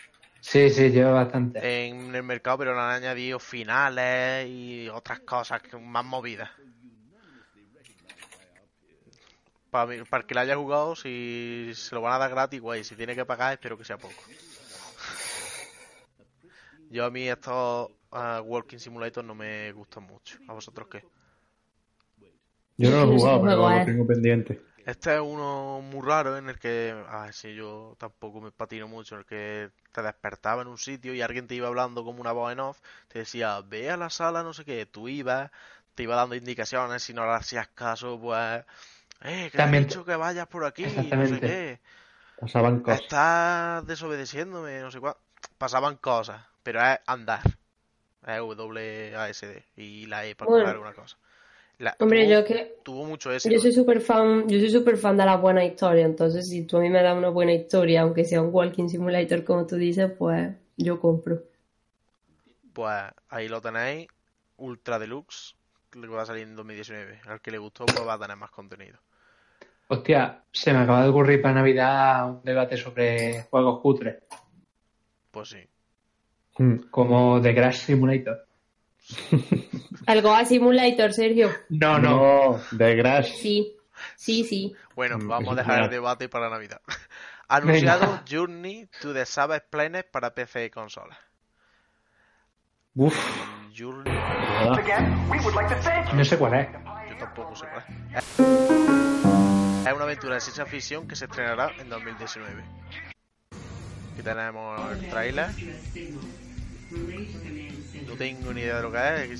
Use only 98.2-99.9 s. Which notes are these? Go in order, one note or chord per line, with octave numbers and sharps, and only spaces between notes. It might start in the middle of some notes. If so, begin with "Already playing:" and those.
C4
D#4
C#4
G2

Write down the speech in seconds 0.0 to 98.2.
Sí, sí, lleva bastante. en el mercado, pero le han añadido finales y otras cosas más movidas. Para, mí- para el que lo haya jugado, si se lo van a dar gratis, guay. Si tiene que pagar, espero que sea poco. Yo a mí estos ah, Walking Simulator no me gustan mucho. ¿A vosotros qué? Yo no lo he jugado, pero a lo él. tengo pendiente. Este es uno muy raro en el que, ah, sí, yo tampoco me patino mucho, en el que te despertaba en un sitio y alguien te iba hablando como una voz en off, te decía, ve a la sala, no sé qué, tú ibas, te iba dando indicaciones, si no le hacías caso, pues, eh, que te he dicho que vayas por aquí, no sé qué, Pasaban cosas. estás desobedeciéndome, no sé cuál. Pasaban cosas, pero es andar, es WASD y la E para Bueno. alguna cosa. La- Hombre, tuvo, yo que tuvo mucho éxito. yo soy súper fan, yo soy súper fan de la buena historia, entonces si tú a mí me das una buena historia, aunque sea un walking simulator como tú dices, pues yo compro. Pues ahí lo tenéis, Ultra Deluxe, que va a salir en 2019. Al que le gustó, pues va a tener más contenido. Hostia, se me acaba de ocurrir para Navidad un debate sobre juegos cutres, Pues sí. Mm. como The Crash Simulator. ¿El Goa Simulator, Sergio? No, no. No, de Grash. Sí, sí, sí. Bueno, Mm, vamos a dejar el debate para Navidad. Anunciado Venga. Journey to the Savage Planet para PC y consolas. Uf. Journey, No sé cuál es. yo tampoco sé cuál es.